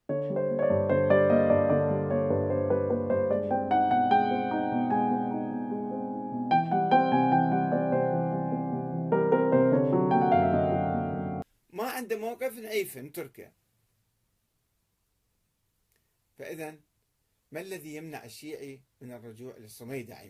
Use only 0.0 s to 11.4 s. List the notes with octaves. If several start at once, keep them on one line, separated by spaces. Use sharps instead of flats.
D3 C#5
G3
C5
A#3
C#5
D5
G2
D3 C5
G3 D5
A#3 D#5
G2 D5
D3 D5
G3
A#3 C#5
G2 B4
D3 C5
G3 B4
A#3 B4
G2 C5
G#3 D5
C4 G5
D#4 F#5
B2 F#5
G#3 G5
C4
D#4
B2
G#3 G#5
C4
D#4
B2
G#3
C4
D#4
B2
E3 G5
G3 F#5
C4 G5
C3 G#5
E3 G5
G3 F#5
C4 D5
C3 C5
E3
G3
C4
C3
E3
G3 A#4
C4 A#4
C3 C5
D3 C#5
F#3
A#3 G5
F#5
F#2 F5
E5
D3 D#5
F#3
A#3
F#2